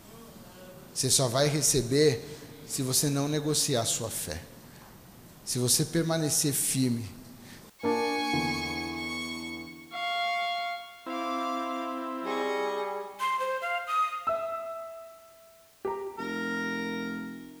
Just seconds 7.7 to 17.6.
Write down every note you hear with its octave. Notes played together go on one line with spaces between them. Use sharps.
A#3 D4 G#5 C#6
E2 D3
C#6
F5 C#6
C4 E4 F5 D6
G3 G#4 D#5 C#6
C6
C5
F5
D#6
E5 E6
G4 A#5
F1 A#4